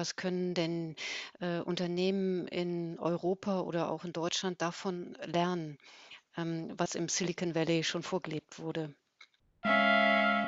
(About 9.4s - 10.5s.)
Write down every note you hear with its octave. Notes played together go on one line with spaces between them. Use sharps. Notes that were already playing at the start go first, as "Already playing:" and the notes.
G#3 C#4 E5 F5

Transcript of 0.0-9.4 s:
Was können denn äh, Unternehmen in Europa oder auch in Deutschland davon lernen, ähm, was im Silicon Valley schon vorgelebt wurde?